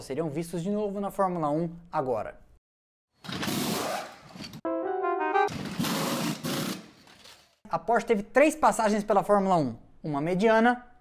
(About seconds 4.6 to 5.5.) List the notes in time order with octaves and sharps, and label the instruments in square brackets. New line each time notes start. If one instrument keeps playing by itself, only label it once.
[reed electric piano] E4 C5
F#4 G4 F#5
[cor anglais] F4
D#4
[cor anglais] G4 [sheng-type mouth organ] G#4 G5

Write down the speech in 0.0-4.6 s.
seriam vistos de novo na Fórmula 1 agora.